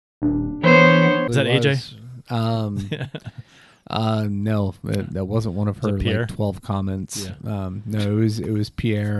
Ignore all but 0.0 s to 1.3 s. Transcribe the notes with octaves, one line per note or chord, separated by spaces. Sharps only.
D#1 D4
E3 B3 C5 C#5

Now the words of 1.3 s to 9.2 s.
Is that AJ? Um, uh, no, that that wasn't one of her like twelve comments. Yeah. Um, no, it was it was Pierre